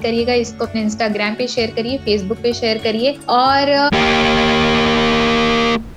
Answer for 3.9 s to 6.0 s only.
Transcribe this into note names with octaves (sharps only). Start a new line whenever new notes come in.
A#3 G4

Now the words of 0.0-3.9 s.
करिएगा। इसको अपने इंस्टाग्राम पे शेयर करिए फेसबुक पे शेयर करिए और